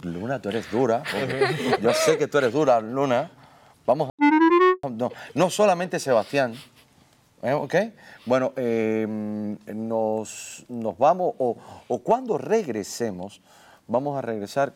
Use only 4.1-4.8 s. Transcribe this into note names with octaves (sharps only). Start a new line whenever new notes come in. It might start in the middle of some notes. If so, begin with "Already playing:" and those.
D4
D#4
E4
F4
F#4